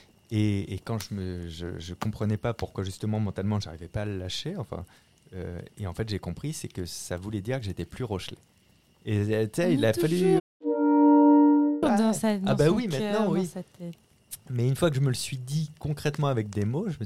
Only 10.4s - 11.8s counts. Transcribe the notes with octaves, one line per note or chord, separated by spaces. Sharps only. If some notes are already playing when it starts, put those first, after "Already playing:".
D4 A#4